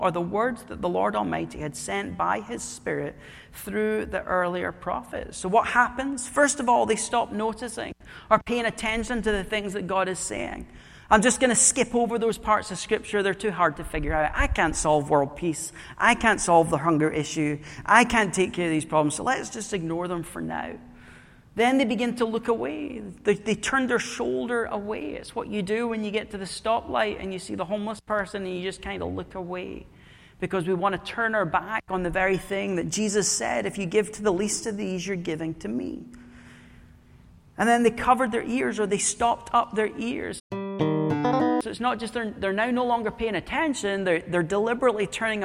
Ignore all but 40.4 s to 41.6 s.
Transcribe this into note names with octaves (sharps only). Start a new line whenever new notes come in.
G3
D#3 G3
D3
B3
C4
B3 D#4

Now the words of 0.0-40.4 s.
or the words that the Lord Almighty had sent by His Spirit through the earlier prophets. So, what happens? First of all, they stop noticing or paying attention to the things that God is saying. I'm just going to skip over those parts of Scripture. They're too hard to figure out. I can't solve world peace. I can't solve the hunger issue. I can't take care of these problems. So let's just ignore them for now. Then they begin to look away. They, they, turn their shoulder away. It's what you do when you get to the stoplight and you see the homeless person and you just kind of look away. Because we want to turn our back on the very thing that Jesus said if you give to the least of these, you're giving to me. And then they covered their ears or they stopped up their ears.